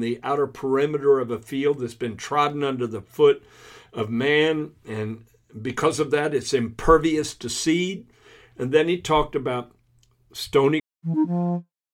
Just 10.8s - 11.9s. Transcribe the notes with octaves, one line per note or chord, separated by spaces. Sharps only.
E3
D#4
F3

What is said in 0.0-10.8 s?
the outer perimeter of a field that's been trodden under the foot of man. And because of that, it's impervious to seed. And then he talked about stony